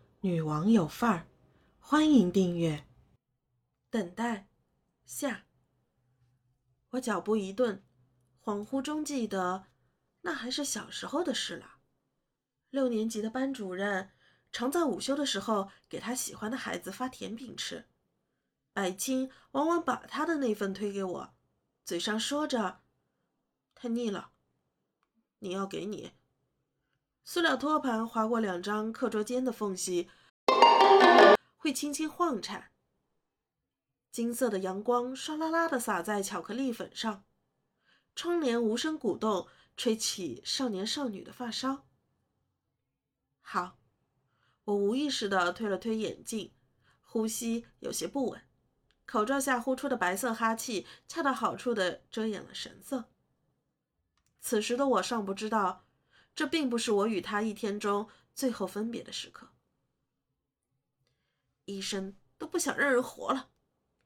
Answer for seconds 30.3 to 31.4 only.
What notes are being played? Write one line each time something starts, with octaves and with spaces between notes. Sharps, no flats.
C5
A#5
G4 G#4
B3 D4 F4
G#3 F4 D5